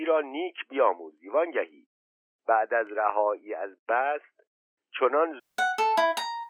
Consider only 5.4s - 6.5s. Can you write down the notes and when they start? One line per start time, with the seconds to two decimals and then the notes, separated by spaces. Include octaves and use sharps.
5.58 F#5
5.78 A4
5.97 E4
6.17 A#5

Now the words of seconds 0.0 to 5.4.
را نیک بیاموزی. وانگهی بعد از رهایی از بست چنان